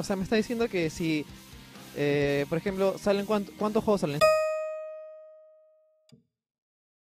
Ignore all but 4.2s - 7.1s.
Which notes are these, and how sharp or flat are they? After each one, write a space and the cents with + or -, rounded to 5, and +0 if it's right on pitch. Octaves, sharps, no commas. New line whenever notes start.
D#5 +5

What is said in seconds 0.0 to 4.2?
O sea, me está diciendo que si, eh, por ejemplo, salen cuánto- ¿cuántos juegos salen?